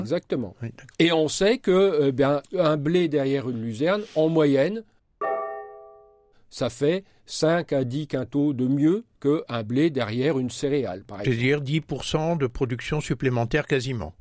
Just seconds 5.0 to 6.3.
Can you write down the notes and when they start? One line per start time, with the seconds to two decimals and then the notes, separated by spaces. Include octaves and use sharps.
5.21 G#4 B4 E5 G5